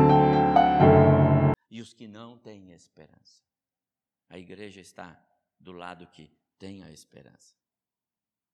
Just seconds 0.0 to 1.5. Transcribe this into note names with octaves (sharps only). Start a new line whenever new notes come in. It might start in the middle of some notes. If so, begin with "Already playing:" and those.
Already playing: D2 D3 F#3 C4 A5
G5
G5
F#5
F#1 F#2 D3 A3 G5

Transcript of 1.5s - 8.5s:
e os que não têm esperança. A igreja está do lado que tem a esperança.